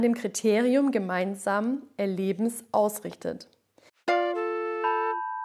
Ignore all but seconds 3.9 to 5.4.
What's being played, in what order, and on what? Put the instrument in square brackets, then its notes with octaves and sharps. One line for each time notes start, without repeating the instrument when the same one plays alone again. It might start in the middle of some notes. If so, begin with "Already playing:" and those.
[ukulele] F4 F5 [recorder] D5
[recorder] A4
[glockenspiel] A5 B5 G6